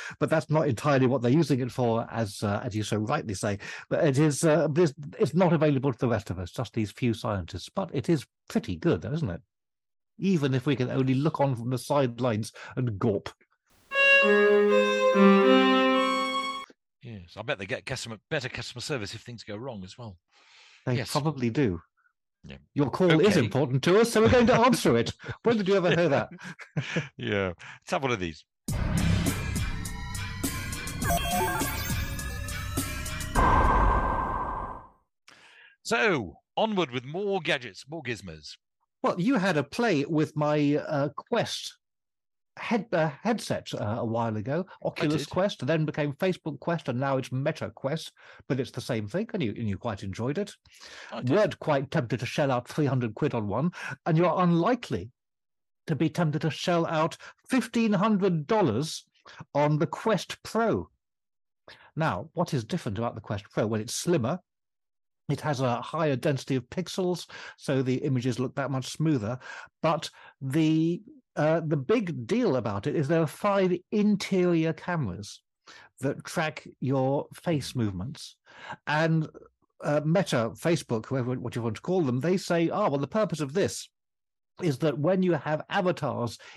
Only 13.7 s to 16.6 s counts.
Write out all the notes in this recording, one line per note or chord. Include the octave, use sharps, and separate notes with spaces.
C#5
G#3
C5
G3
C4
C#6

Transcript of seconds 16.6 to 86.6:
Yes, I bet they get customer better customer service if things go wrong as well. they Yes. probably do. Yeah. Your call is important to us, so we're going to answer it. When did you ever hear that? yeah, let's have one of these. So onward with more gadgets, more gizmos. Well, you had a play with my uh, Quest head uh, headset uh, a while ago. Oculus. Quest, then became Facebook Quest, and now it's Meta Quest. But it's the same thing, and you and you quite enjoyed it. Weren't quite tempted to shell out three hundred quid on one, and you're unlikely to be tempted to shell out fifteen hundred dollars on the Quest Pro. Now, what is different about the Quest Pro? Well, it's slimmer. It has a higher density of pixels, so the images look that much smoother. But the uh, the big deal about it is there are five interior cameras that track your face movements, and uh, Meta, Facebook, whoever what you want to call them, they say, "Ah, well, the purpose of this." Is that when you have avatars